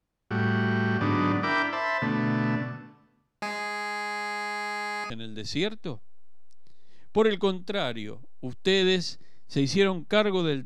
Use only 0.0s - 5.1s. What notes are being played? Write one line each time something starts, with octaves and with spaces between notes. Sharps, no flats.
A2 G3 F#4
G#2 D3 F#3 B3 D4 D#4
D4 E4 A#4 G5 B5 D6
C5 E5 A5 B5
B2 D3 A3
G#3 G#4